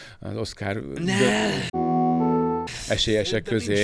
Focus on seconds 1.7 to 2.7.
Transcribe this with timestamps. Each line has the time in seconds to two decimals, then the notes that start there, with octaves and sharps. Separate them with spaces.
1.74 E2 F#4
2.21 A4